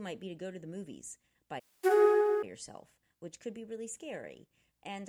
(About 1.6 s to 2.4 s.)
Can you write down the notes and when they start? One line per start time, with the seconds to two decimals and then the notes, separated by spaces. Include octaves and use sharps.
1.84 F#4
1.90 G#4